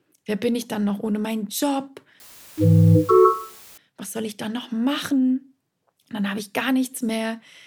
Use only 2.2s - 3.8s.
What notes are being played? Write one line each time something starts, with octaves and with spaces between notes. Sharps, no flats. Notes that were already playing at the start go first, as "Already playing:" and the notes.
G#2 E3
F#4 A4